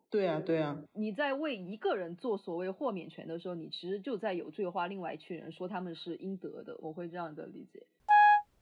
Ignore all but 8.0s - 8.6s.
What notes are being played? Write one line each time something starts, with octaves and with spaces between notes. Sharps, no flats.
G#5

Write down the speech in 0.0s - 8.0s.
对啊，对啊，你在为一个人做所谓豁免权的时候，你其实就在有罪化另外一群人，说他们是应得的。我会这样的理解。